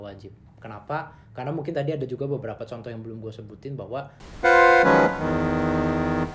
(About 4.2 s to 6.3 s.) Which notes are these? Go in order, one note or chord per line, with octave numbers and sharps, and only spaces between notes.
F4 B4 C5 F5 F#5
D#3 F3 F#3 G#3 C#4 B4
E2 D#3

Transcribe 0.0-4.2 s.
wajib. Kenapa? Karena mungkin tadi ada juga beberapa contoh yang belum gue sebutin bahwa